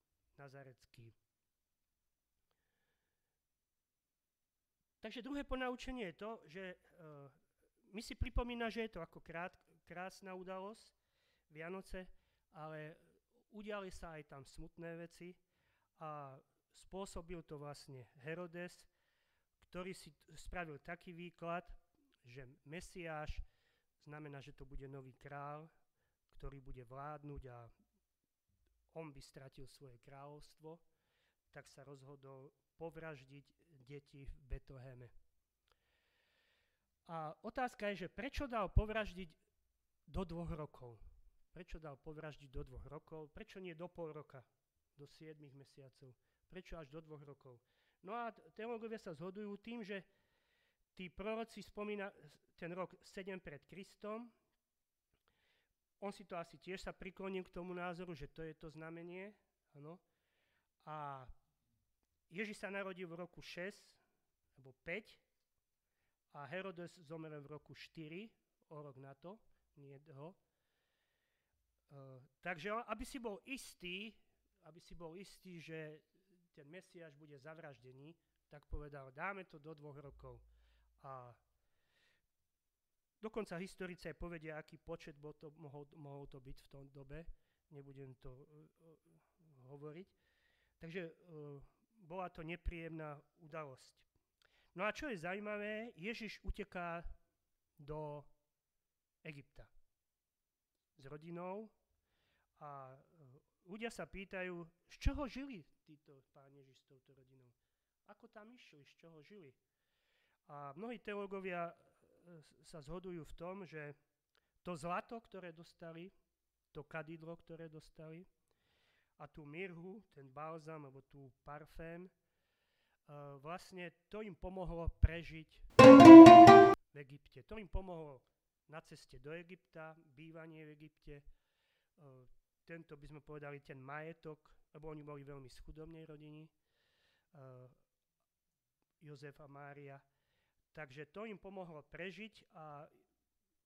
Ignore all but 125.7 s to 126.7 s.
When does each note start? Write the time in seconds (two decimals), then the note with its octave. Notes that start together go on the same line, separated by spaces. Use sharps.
125.79 C4
125.84 C#4
126.00 F4
126.05 E4
126.26 F4
126.47 G4